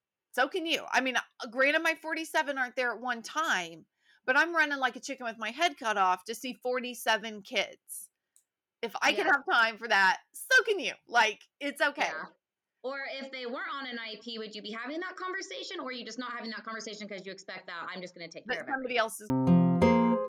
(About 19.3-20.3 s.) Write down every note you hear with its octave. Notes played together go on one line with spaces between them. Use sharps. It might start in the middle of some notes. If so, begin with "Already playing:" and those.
Already playing: C3
F3
A#3 G#4 C5